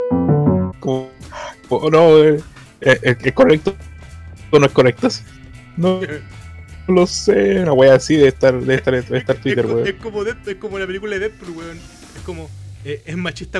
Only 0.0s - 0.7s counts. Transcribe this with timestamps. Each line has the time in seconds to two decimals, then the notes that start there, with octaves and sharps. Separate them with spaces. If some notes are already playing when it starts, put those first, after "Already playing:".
Already playing: B4
0.11 F2
0.28 D3
0.46 F#2